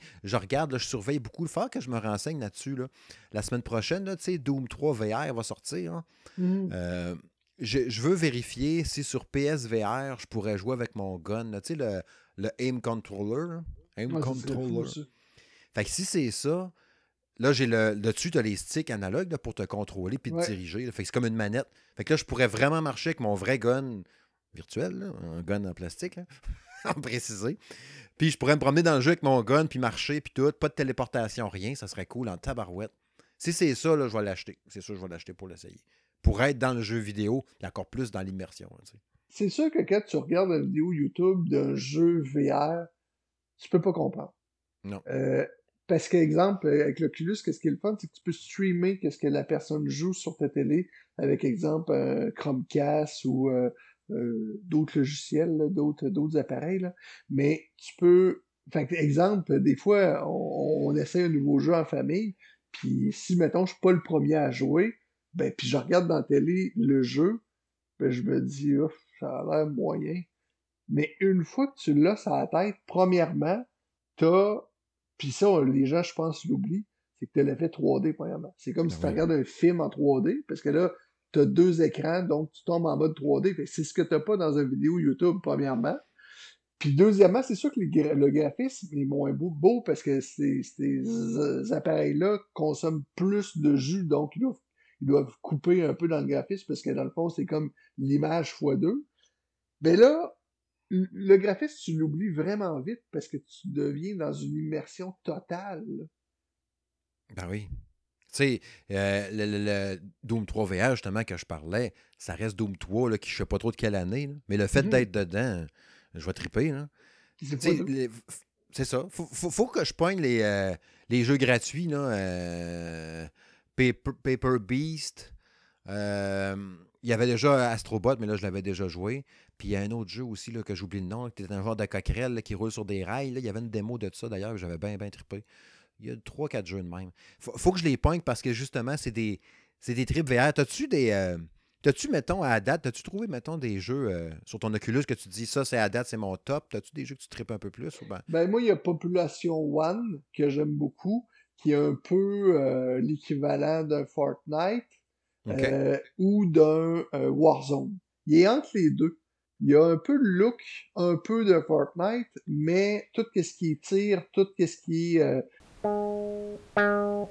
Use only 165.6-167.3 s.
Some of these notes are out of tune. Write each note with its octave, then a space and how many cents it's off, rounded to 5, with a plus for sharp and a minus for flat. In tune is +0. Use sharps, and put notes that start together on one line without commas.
G#3 -5
G#3 -25